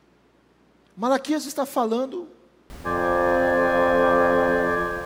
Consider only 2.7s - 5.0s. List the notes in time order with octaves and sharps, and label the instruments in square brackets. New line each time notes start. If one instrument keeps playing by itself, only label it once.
[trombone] F2 [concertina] C5 D5 G#5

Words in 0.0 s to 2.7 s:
Malaquias está falando